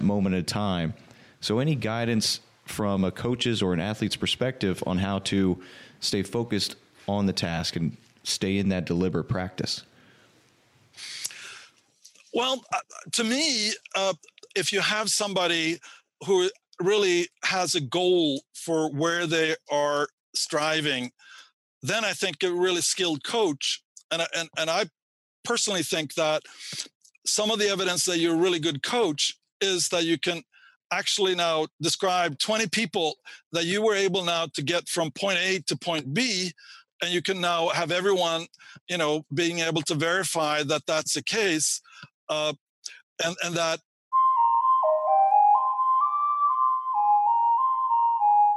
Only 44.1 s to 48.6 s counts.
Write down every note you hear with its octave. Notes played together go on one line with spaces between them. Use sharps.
C6
A#5
C6
D#5
G5
G#5
C6
C6
D6
C6
G#5
A#5
C6
A#5
G#5